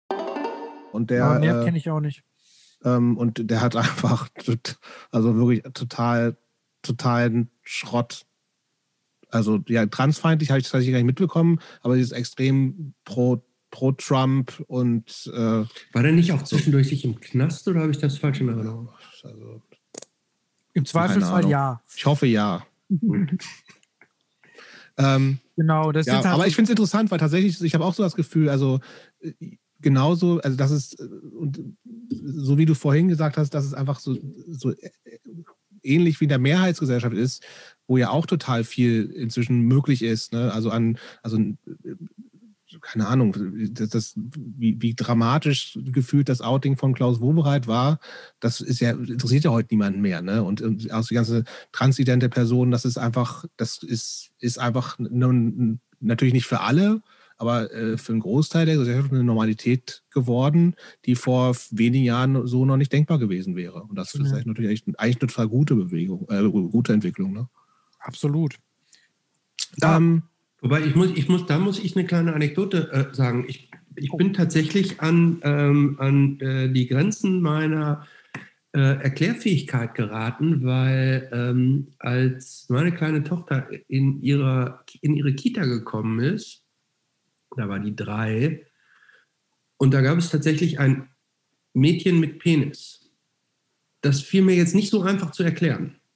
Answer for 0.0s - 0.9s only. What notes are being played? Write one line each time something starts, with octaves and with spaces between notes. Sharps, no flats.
G3
E4
C#5
D4
A#4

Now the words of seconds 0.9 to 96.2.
Und der, ja, mehr äh, kenne ich auch nicht. Ähm, und der hat einfach, also wirklich total, totalen Schrott. Also ja, transfeindlich habe ich das tatsächlich gar nicht mitbekommen, aber dieses extrem pro pro Trump und äh, war der nicht auch zwischendurch sich im Knast oder habe ich das falsch in Erinnerung? Also, Im Zweifelsfall ja. Ich hoffe ja. ähm, genau, das ja, halt aber ich finde es interessant, weil tatsächlich, ich habe auch so das Gefühl, also genauso, also das ist, und so wie du vorhin gesagt hast, dass es einfach so, so ähnlich wie in der Mehrheitsgesellschaft ist, wo ja auch total viel inzwischen möglich ist. Ne? Also an, also keine Ahnung, das, das, wie, wie dramatisch gefühlt das Outing von Klaus Wobereit war, das ist ja, interessiert ja heute niemanden mehr. Ne? Und, und auch die ganze transidente Person, das ist einfach, das ist, ist einfach natürlich nicht für alle, aber äh, für einen Großteil der Gesellschaft eine Normalität geworden, die vor wenigen Jahren so noch nicht denkbar gewesen wäre. Und das ist ja. natürlich eigentlich, eine total gute Bewegung, äh, gute Entwicklung. Ne? Absolut. Ähm, Wobei ich muss, ich muss, da muss ich eine kleine Anekdote äh, sagen. Ich, ich bin tatsächlich an, ähm, an äh, die Grenzen meiner äh, Erklärfähigkeit geraten, weil ähm, als meine kleine Tochter in, ihrer, in ihre Kita gekommen ist, da war die drei. Und da gab es tatsächlich ein Mädchen mit Penis. Das fiel mir jetzt nicht so einfach zu erklären.